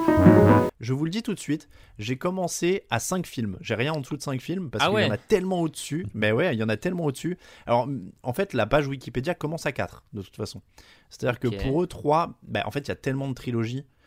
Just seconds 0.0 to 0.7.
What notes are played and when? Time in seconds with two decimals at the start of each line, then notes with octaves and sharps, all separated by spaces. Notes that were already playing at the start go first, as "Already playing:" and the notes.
Already playing: E4
0.08 D#4
0.17 F#2
0.26 G#2 F#3
0.37 G#3
0.43 G#2
0.49 B3